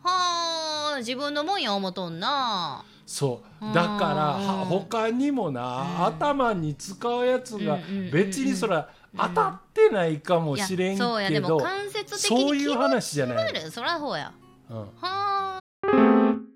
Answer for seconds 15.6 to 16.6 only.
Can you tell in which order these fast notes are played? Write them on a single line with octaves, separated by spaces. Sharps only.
G4 G#4 C4 A3 B3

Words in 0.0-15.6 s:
はあ。自分のもんや思とんな。そう。だから他にもな、うん。頭に使うやつが別にそらうん当たってないかもしれんそうや。でもけどそういう話じゃない、そらそうやうん。はあ。